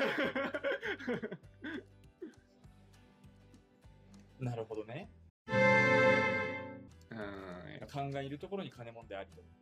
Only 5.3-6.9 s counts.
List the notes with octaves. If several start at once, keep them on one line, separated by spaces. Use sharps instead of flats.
G2 B2 C#4 A4 C5